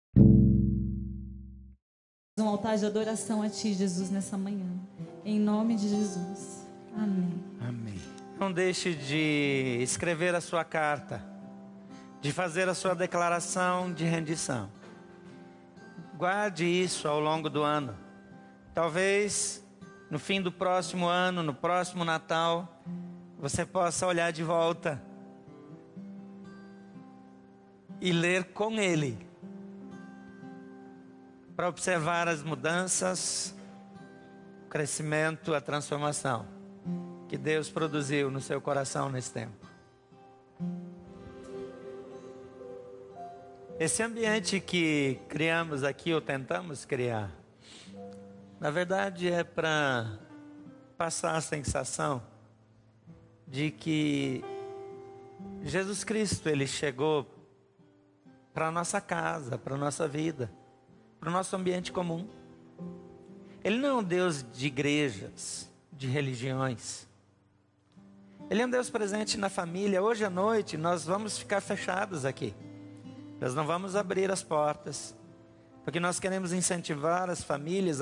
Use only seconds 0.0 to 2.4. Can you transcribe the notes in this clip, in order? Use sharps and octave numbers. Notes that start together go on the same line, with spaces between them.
C2 A2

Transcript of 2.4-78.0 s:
um altar de adoração a ti, Jesus, nessa manhã. Em nome de Jesus. Amém. Amém. Não deixe de escrever a sua carta, de fazer a sua declaração de rendição. Guarde isso ao longo do ano. Talvez no fim do próximo ano, no próximo Natal, você possa olhar de volta e ler com Ele, para observar as mudanças, o crescimento, a transformação que Deus produziu no seu coração nesse tempo. Esse ambiente que criamos aqui, ou tentamos criar, na verdade, é para passar a sensação de que Jesus Cristo ele chegou para nossa casa, para nossa vida, para o nosso ambiente comum. Ele não é um Deus de igrejas, de religiões. Ele é um Deus presente na família. Hoje à noite nós vamos ficar fechados aqui. Nós não vamos abrir as portas. Porque nós queremos incentivar as famílias